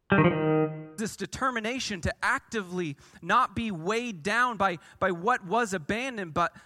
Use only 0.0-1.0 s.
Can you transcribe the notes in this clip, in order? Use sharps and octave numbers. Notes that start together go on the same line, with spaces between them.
G3
D#3
F3
D#3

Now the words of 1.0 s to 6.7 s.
this determination to actively not be weighed down by, by what was abandoned, but